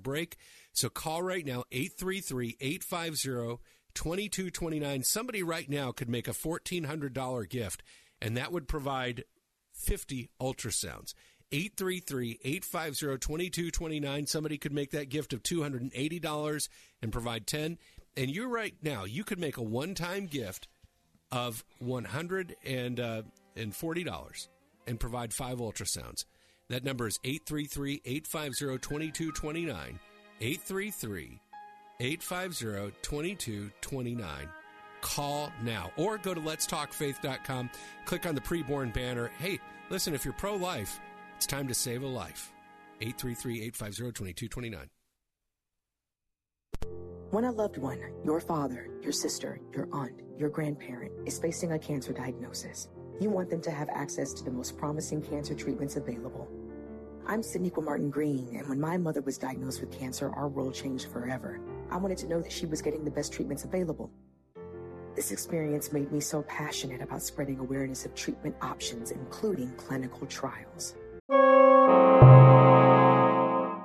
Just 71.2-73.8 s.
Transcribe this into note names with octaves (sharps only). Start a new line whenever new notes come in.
C4 C#5
A2 F#3 G#3
C3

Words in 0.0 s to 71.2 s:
break. So call right now, 833 850 2229. Somebody right now could make a $1,400 gift, and that would provide 50 ultrasounds. 833 850 2229. Somebody could make that gift of $280 and provide 10. And you're right now, you could make a one time gift of $140 uh, and provide five ultrasounds. That number is 833 850 2229. 833 850 2229. Call now or go to letstalkfaith.com, click on the preborn banner. Hey, listen, if you're pro life, it's time to save a life. 833 850 2229. When a loved one, your father, your sister, your aunt, your grandparent, is facing a cancer diagnosis, You want them to have access to the most promising cancer treatments available. I'm Sydneyqua Martin Green, and when my mother was diagnosed with cancer, our world changed forever. I wanted to know that she was getting the best treatments available. This experience made me so passionate about spreading awareness of treatment options, including clinical trials.